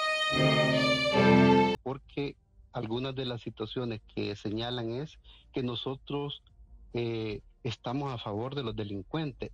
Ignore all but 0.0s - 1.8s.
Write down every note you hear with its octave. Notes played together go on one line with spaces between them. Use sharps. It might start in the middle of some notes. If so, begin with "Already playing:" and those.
Already playing: D#5
D2 C3 D#3
D5
F2 C3 G3 A4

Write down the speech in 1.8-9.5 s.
porque algunas de las situaciones que señalan es que nosotros eh, estamos a favor de los delincuentes